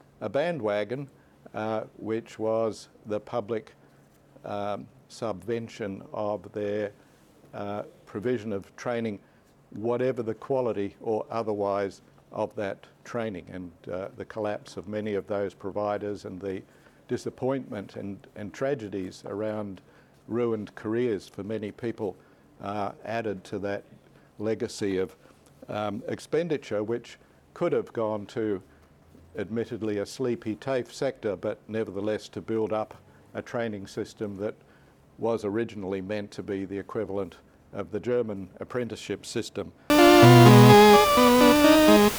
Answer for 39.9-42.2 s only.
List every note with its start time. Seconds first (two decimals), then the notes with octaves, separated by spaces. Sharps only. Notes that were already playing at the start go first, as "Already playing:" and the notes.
Already playing: D4
39.99 F4
40.22 B2
40.46 G#3
40.69 G#4
40.93 D5
41.17 B3
41.41 D4
41.64 D#4
41.88 G#3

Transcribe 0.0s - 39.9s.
a bandwagon, uh, which was the public um, subvention of their uh, provision of training, whatever the quality or otherwise of that training, and uh, the collapse of many of those providers and the disappointment and, and tragedies around ruined careers for many people uh, added to that legacy of um, expenditure, which could have gone to admittedly a sleepy TAFE sector, but nevertheless to build up a training system that was originally meant to be the equivalent of the German apprenticeship system.